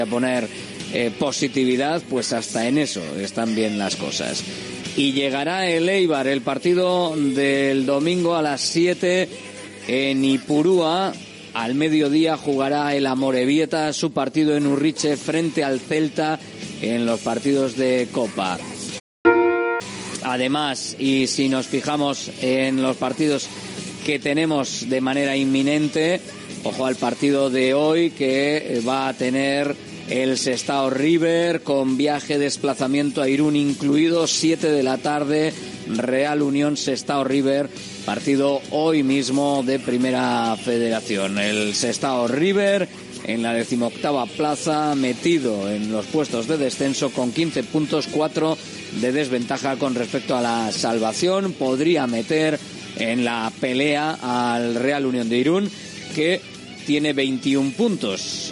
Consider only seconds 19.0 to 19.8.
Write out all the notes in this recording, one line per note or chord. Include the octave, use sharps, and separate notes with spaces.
F4 A#4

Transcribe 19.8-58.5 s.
Además, y si nos fijamos en los partidos que tenemos de manera inminente, ojo al partido de hoy que va a tener el Sestao River con viaje desplazamiento a Irún incluido 7 de la tarde Real Unión Sestao River partido hoy mismo de Primera Federación. El Sestao River en la decimoctava plaza metido en los puestos de descenso con 15 puntos 4 de desventaja con respecto a la salvación. Podría meter en la pelea al Real Unión de Irún que tiene 21 puntos.